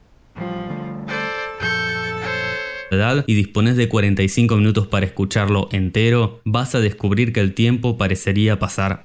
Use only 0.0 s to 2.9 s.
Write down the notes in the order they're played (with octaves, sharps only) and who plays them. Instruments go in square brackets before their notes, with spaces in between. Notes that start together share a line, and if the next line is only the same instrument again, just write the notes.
[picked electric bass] A1 G3 [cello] F3
[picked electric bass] D3 G3 A3
[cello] A4 [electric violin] C5 D5
[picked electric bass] F#2 A#2 F3 [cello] A4 [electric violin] C#6 G6
[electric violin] C5 C#5